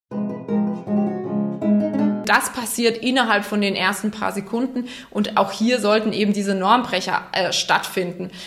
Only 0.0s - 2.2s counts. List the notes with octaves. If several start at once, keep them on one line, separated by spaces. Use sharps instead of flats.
C3 F3 G#3 B4
B4
C3 F3 G#3 A#4
B4
C#3 F3 G#3 F#4
G4
F#4
C#3 F3 G#3
B2 G#3 E4
D#4
C#4
B2 G#3 D4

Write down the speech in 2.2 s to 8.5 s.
Das passiert innerhalb von den ersten paar Sekunden und auch hier sollten eben diese Normbrecher äh, stattfinden.